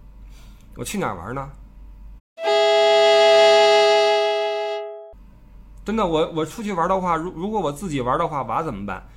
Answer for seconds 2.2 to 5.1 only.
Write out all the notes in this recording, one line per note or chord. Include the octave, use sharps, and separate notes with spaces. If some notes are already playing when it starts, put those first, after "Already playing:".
G#4 E5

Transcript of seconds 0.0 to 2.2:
我去哪儿玩呢？